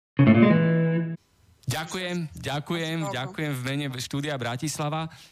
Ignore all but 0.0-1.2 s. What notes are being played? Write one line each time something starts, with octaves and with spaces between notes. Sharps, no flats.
C#3
A2
A#2
G#3
E3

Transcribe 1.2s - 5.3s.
Ďakujem, ďakujem, ďakujem v mene štúdia Bratislava.